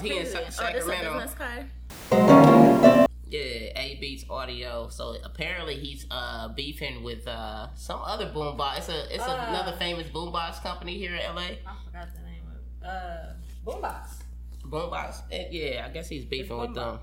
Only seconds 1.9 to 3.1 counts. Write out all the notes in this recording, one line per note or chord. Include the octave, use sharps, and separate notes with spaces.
F#3 G#3 C5
D#3 F3 G3 C#4 E5 F5
G#3 A#3 E4 F4
G3
C4 D5 E5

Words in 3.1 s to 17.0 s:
Yeah, A Beats Audio. So apparently he's uh beefing with uh some other boombox. It's a it's Uh. another famous boombox company here in LA. I forgot the name of. Uh, Boombox. Boombox. Yeah, I guess he's beefing with them.